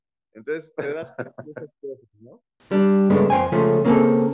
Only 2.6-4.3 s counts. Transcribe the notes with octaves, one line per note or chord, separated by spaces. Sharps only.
G3 D4
G2 C#3 G#3 A3 B3 D4
F2 C5 G5 G#5
C#2 C#3 F3 A3 C#4
C#3 A#3 C4 F#4 G#4 A4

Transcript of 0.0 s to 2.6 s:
Entonces, te das cuenta ¿no?